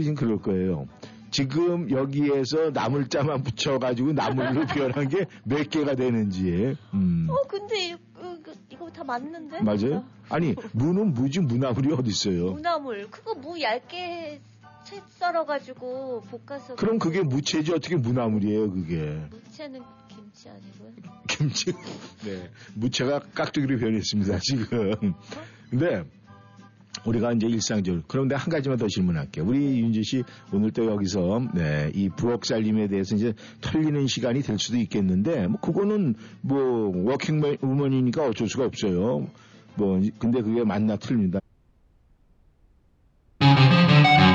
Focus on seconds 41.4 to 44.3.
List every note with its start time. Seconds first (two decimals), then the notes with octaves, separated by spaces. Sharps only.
43.41 C#3
43.57 C3
43.71 F3
43.88 D3
44.04 F#5
44.18 F#2